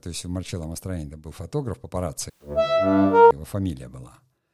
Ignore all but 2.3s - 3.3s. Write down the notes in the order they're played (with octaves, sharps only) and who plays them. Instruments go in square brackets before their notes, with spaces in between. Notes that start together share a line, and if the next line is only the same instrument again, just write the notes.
[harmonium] D2
E5
G2
A#4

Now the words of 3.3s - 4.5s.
его фамилия была.